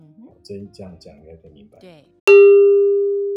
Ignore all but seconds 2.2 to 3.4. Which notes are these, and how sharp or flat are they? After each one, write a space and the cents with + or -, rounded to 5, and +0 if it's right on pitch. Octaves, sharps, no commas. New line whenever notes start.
G4 +40 E6 +35